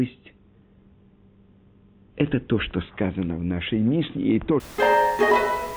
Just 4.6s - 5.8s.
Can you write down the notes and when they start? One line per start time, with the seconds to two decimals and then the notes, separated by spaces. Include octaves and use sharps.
4.78 G#4 C5 D5 A#5
5.19 F#4 G#4 C5 D#5
5.31 B4 E5 B5